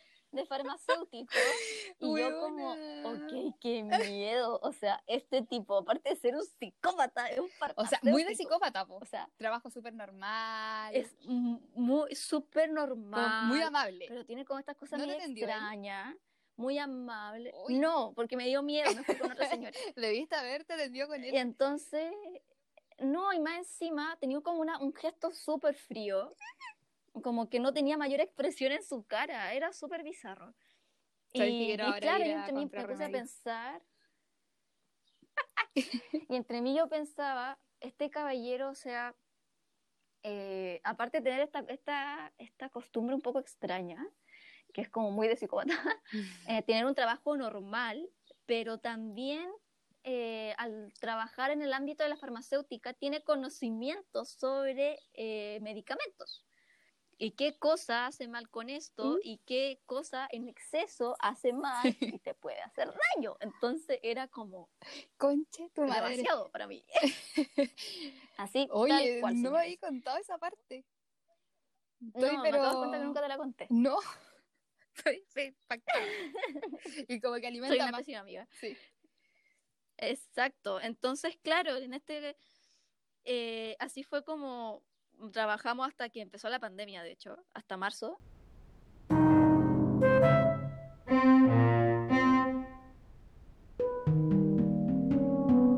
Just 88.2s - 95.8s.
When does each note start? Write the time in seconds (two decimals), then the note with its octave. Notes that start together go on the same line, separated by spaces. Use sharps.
89.10 F1 C2 D#4
89.30 G#2 D4
90.01 C5
90.22 C#3 E5
91.09 C4
91.47 A#2
92.11 C4
93.80 B4
94.07 D#3
94.31 G3
94.58 A#3
94.88 C4
95.11 C#4
95.49 B3